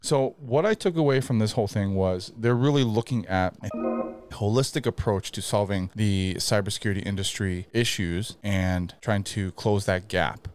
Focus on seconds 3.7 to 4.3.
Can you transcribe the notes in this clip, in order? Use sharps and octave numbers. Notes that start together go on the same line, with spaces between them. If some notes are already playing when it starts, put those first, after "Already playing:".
A#3 E4 F#4 C5 D#5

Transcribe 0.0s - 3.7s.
So, what I took away from this whole thing was they're really looking at a